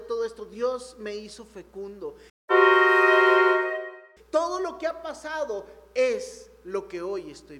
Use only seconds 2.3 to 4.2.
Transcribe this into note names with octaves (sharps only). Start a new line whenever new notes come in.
F#4 G4 A#4 C5 D#5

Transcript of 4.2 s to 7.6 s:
Todo lo que ha pasado es lo que hoy estoy